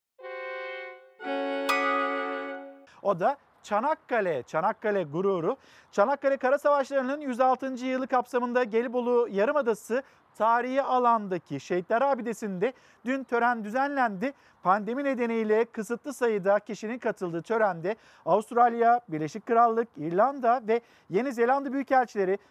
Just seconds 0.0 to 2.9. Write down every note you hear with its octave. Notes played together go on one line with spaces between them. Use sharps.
F#4 G4 C5
C#4 E4 F#4 A4 F#5
D6 D#6 B6 C#7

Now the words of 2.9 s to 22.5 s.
O da Çanakkale, Çanakkale gururu. Çanakkale Kara Savaşları'nın 106. yılı kapsamında Gelibolu Yarımadası tarihi alandaki Şehitler Abidesi'nde dün tören düzenlendi. Pandemi nedeniyle kısıtlı sayıda kişinin katıldığı törende Avustralya, Birleşik Krallık, İrlanda ve Yeni Zelanda Büyükelçileri,